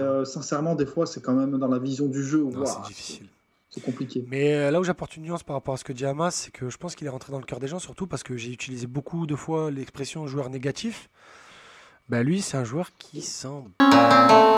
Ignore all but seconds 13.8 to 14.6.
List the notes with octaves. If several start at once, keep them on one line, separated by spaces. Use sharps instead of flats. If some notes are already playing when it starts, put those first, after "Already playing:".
Already playing: C4 C#4
A#2
C4
A3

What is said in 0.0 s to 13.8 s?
euh, sincèrement, des fois, c'est quand même dans la vision du jeu. C'est difficile. C'est compliqué. Mais euh, là où j'apporte une nuance par rapport à ce que dit Hamas, c'est que je pense qu'il est rentré dans le cœur des gens, surtout parce que j'ai utilisé beaucoup de fois l'expression joueur négatif. Ben lui, c'est un joueur qui s'en